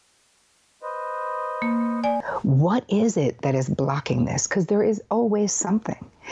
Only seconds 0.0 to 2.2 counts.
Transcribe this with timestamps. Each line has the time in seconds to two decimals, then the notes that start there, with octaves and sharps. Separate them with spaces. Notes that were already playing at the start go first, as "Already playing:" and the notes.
0.82 B4 C5 D#5
1.62 A#3
2.04 D5 G#5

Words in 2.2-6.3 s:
what is it that is blocking this because there is always something.